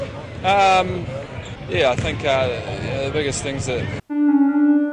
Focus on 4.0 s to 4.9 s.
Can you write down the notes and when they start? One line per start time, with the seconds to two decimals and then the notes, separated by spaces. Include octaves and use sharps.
4.09 D4
4.28 C#4
4.49 D4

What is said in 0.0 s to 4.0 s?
Um, yeah, I think uh, the biggest things that